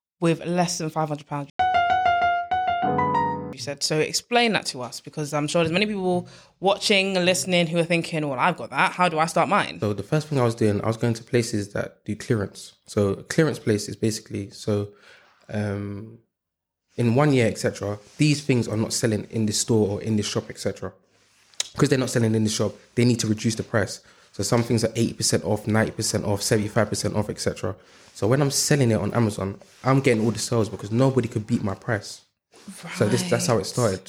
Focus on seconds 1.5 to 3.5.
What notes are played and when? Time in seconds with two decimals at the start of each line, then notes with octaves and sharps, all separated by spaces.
1.59 F#5
1.74 F5
1.90 F#5
2.06 F5
2.22 F5
2.51 F#5
2.67 F5
2.82 F#2 D3 G#3 B3 F#5
2.98 B5
3.14 A#5